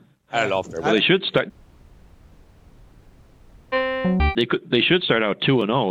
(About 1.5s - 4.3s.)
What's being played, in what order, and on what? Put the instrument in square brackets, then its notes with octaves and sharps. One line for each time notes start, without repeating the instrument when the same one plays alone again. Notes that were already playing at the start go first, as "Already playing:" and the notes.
[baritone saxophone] C4
[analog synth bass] F#3
[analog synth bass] D2 [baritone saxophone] G4